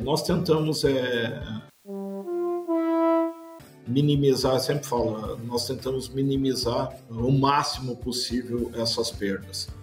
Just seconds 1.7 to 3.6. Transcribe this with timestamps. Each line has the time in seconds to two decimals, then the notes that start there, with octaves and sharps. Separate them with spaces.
1.87 G3
2.24 F4
2.68 E4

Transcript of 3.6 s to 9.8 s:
minimizar, sempre falo, nós tentamos minimizar o máximo possível essas perdas.